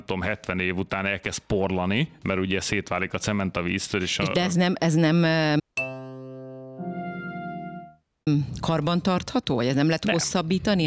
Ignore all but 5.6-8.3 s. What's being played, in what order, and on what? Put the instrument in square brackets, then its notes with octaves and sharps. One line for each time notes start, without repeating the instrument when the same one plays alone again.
[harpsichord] C3 [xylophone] E7
[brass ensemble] D#2 F5 [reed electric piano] F3 F#3 F4